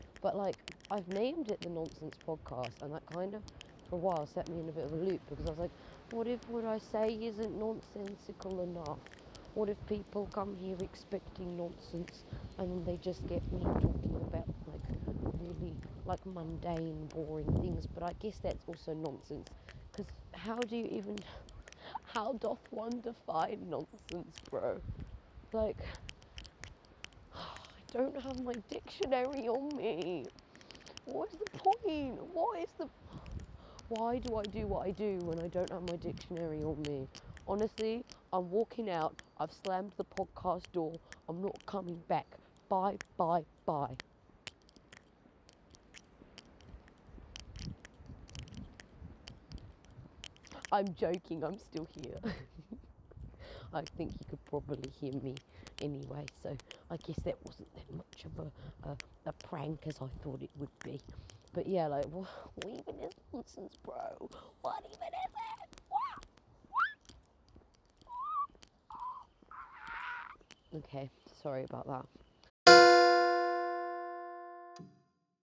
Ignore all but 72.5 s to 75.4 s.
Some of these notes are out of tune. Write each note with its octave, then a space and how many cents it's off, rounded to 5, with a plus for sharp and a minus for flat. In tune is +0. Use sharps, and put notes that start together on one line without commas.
F4 +0 B4 +0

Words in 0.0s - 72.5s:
But like, I've named it the Nonsense Podcast, and that kind of, for a while, set me in a bit of a loop because I was like, what if what I say isn't nonsensical enough? What if people come here expecting nonsense and they just get me talking about like really like mundane, boring things? But I guess that's also nonsense because how do you even how doth one define nonsense, bro? Like, don't have my dictionary on me. What is the point? What is the. Why do I do what I do when I don't have my dictionary on me? Honestly, I'm walking out. I've slammed the podcast door. I'm not coming back. Bye, bye, bye. I'm joking, I'm still here. I think you could probably hear me anyway, so I guess that wasn't that much of a, a, a prank as I thought it would be. But yeah, like, what, what even is nonsense, bro? What even is it? What? Okay, sorry about that.